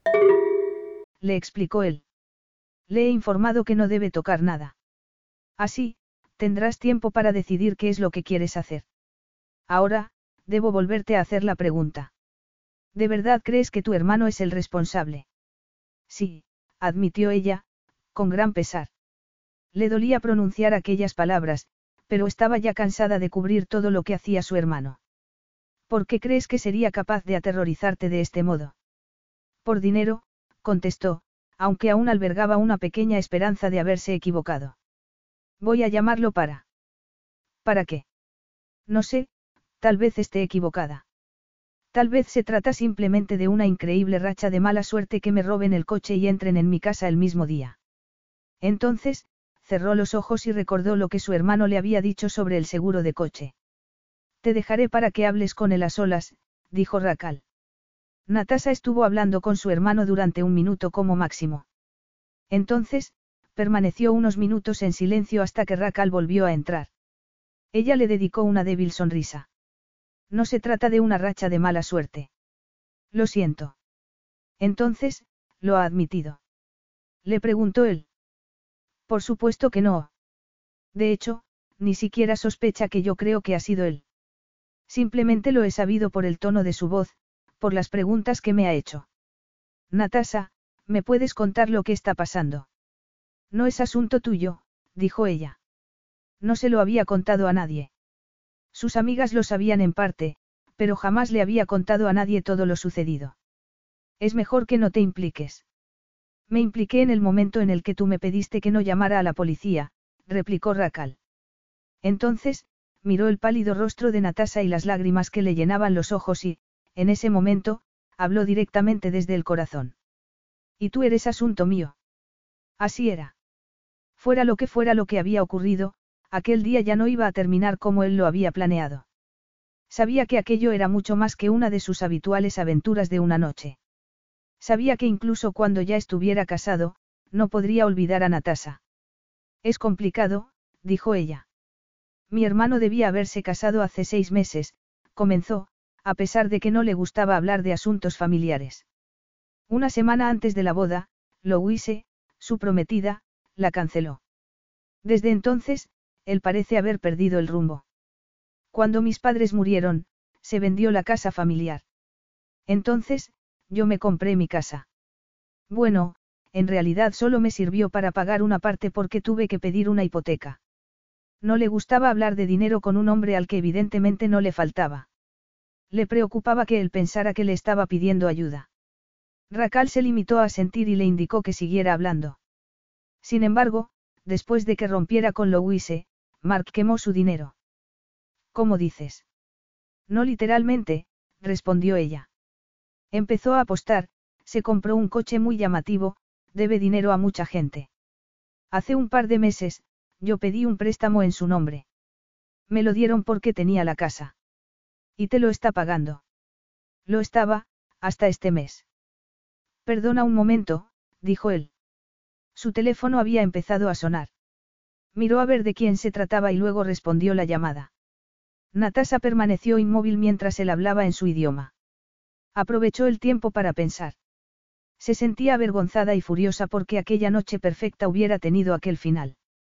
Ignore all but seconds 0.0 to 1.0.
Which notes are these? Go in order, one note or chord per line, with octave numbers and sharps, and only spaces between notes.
E5
G#4
G4
F4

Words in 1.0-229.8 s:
le explicó él. Le he informado que no debe tocar nada. Así, tendrás tiempo para decidir qué es lo que quieres hacer. Ahora, debo volverte a hacer la pregunta. ¿De verdad crees que tu hermano es el responsable? Sí, admitió ella, con gran pesar. Le dolía pronunciar aquellas palabras, pero estaba ya cansada de cubrir todo lo que hacía su hermano. ¿Por qué crees que sería capaz de aterrorizarte de este modo? Por dinero, contestó, aunque aún albergaba una pequeña esperanza de haberse equivocado. Voy a llamarlo para. ¿Para qué? No sé, tal vez esté equivocada. Tal vez se trata simplemente de una increíble racha de mala suerte que me roben el coche y entren en mi casa el mismo día. Entonces, cerró los ojos y recordó lo que su hermano le había dicho sobre el seguro de coche. Te dejaré para que hables con él a solas, dijo Racal. Natasa estuvo hablando con su hermano durante un minuto como máximo. Entonces, permaneció unos minutos en silencio hasta que Rakal volvió a entrar. Ella le dedicó una débil sonrisa. No se trata de una racha de mala suerte. Lo siento. Entonces, lo ha admitido. Le preguntó él. Por supuesto que no. De hecho, ni siquiera sospecha que yo creo que ha sido él. Simplemente lo he sabido por el tono de su voz, por las preguntas que me ha hecho. Natasa, ¿me puedes contar lo que está pasando? No es asunto tuyo, dijo ella. No se lo había contado a nadie. Sus amigas lo sabían en parte, pero jamás le había contado a nadie todo lo sucedido. Es mejor que no te impliques. Me impliqué en el momento en el que tú me pediste que no llamara a la policía, replicó Racal. Entonces, miró el pálido rostro de Natasa y las lágrimas que le llenaban los ojos y, en ese momento, habló directamente desde el corazón. Y tú eres asunto mío. Así era. Fuera lo que fuera lo que había ocurrido, aquel día ya no iba a terminar como él lo había planeado. Sabía que aquello era mucho más que una de sus habituales aventuras de una noche. Sabía que incluso cuando ya estuviera casado, no podría olvidar a Natasa. Es complicado, dijo ella. Mi hermano debía haberse casado hace seis meses, comenzó, a pesar de que no le gustaba hablar de asuntos familiares. Una semana antes de la boda, Louise, su prometida, la canceló. Desde entonces, él parece haber perdido el rumbo. Cuando mis padres murieron, se vendió la casa familiar. Entonces, yo me compré mi casa. Bueno, en realidad solo me sirvió para pagar una parte porque tuve que pedir una hipoteca. No le gustaba hablar de dinero con un hombre al que evidentemente no le faltaba. Le preocupaba que él pensara que le estaba pidiendo ayuda. Racal se limitó a sentir y le indicó que siguiera hablando. Sin embargo, después de que rompiera con Louise, Mark quemó su dinero. ¿Cómo dices? No literalmente, respondió ella. Empezó a apostar, se compró un coche muy llamativo, debe dinero a mucha gente. Hace un par de meses, yo pedí un préstamo en su nombre. Me lo dieron porque tenía la casa. Y te lo está pagando. Lo estaba, hasta este mes. Perdona un momento, dijo él. Su teléfono había empezado a sonar. Miró a ver de quién se trataba y luego respondió la llamada. Natasa permaneció inmóvil mientras él hablaba en su idioma. Aprovechó el tiempo para pensar. Se sentía avergonzada y furiosa porque aquella noche perfecta hubiera tenido aquel final.